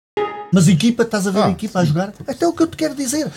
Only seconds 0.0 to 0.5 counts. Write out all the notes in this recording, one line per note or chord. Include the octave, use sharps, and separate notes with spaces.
G#4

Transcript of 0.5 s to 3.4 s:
Mas equipa, estás a ver Ah, a equipa a jogar? Até o que eu te quero dizer.